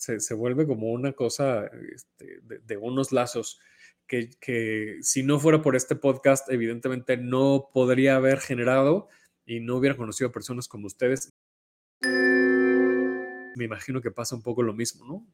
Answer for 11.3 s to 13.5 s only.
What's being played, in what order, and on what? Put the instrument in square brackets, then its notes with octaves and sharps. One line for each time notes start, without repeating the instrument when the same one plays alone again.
[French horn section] A#2 B3 F#4 [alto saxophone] C4 [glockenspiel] A6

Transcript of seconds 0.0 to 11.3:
Se, se vuelve como una cosa este, de, unos lazos que, que, si no fuera por este podcast, evidentemente no podría haber generado y no hubiera conocido a personas como ustedes.